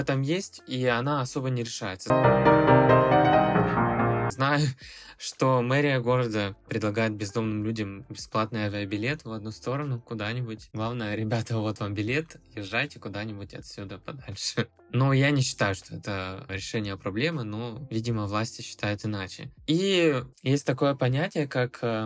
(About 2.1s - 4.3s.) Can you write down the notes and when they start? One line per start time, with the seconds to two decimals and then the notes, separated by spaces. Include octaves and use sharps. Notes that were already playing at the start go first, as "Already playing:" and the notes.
Already playing: C3 D#3 C5 D#5
2.24 C2 A#4 D5
2.45 D#3 A#4 D5
2.67 C3 A#4 D5
2.89 C3 C5 D#5
3.11 D#3 D5 F#5
3.25 F#5
3.33 C2 D#5 G5
3.55 A#1
3.77 A#2
3.99 A#2